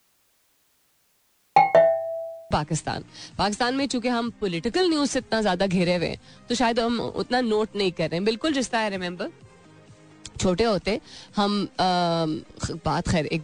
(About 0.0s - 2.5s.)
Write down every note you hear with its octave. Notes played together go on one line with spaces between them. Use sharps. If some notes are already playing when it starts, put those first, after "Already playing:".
G5
E5